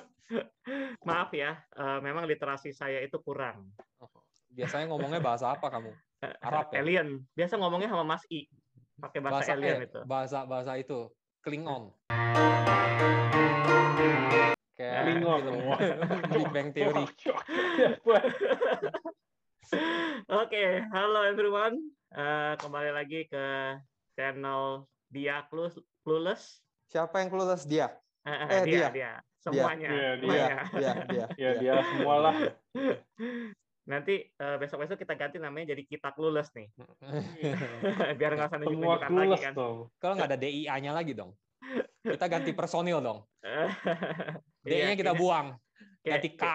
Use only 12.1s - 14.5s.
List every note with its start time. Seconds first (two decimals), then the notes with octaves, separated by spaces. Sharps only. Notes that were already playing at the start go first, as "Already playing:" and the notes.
Already playing: A#2
12.35 A#3 D#4
12.67 A#2 G3
12.99 A#3 D#4
13.32 D3 D#3
13.64 A#3
13.68 F4 A#4
13.97 D3 D#3
14.14 C3
14.30 D3 A#3 F4 A#4